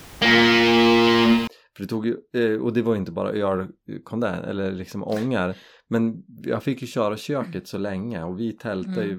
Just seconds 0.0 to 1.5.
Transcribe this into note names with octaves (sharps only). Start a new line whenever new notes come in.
A#2 A#3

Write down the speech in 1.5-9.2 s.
För det tog ju, eh, och det var ju inte bara ölkondens eller liksom ångar men jag fick ju köra köket så länge och vi tältade ju, Mm.